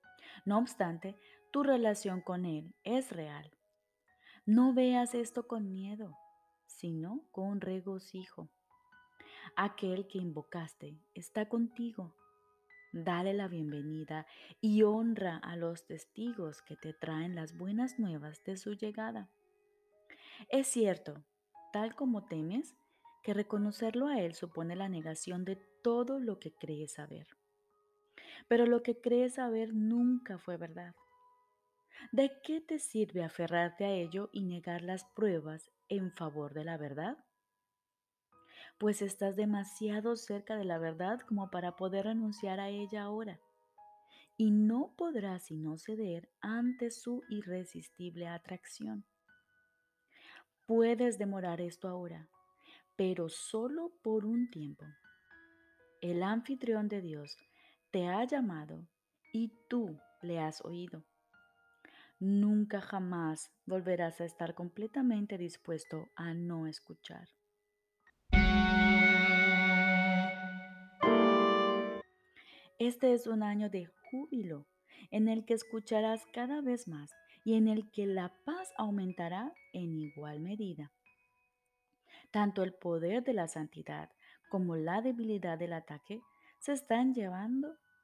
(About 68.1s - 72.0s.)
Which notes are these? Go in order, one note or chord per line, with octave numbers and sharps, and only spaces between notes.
F#3 G#3 F#5
G3 G#3 A#3 E4 G4 A4 D5 C6